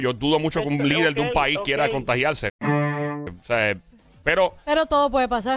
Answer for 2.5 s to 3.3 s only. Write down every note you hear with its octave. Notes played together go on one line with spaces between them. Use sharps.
D3